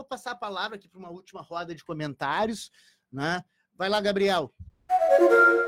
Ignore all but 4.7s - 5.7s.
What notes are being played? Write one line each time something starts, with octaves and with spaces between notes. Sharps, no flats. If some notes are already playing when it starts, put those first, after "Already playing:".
F#5
E5
C#5
F4
A#4